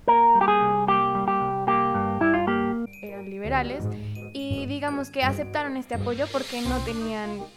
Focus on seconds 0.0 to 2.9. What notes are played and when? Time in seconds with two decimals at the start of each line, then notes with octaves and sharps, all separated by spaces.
0.08 A#3 A#4
0.35 G3
0.41 G4
0.48 G#4
0.61 C2
0.87 A#3 G4
1.15 G3
1.28 G4
1.41 C2
1.67 A#3 G4
1.94 G2
2.21 G2 E4
2.34 F4
2.47 A#3 G4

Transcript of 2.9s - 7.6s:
eran liberales y digamos que aceptaron este apoyo porque no tenían